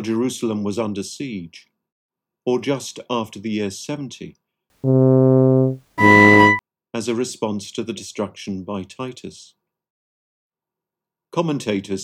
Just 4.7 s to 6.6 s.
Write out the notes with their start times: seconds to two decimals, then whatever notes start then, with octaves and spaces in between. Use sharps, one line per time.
4.85 C3
6.01 G#2 B5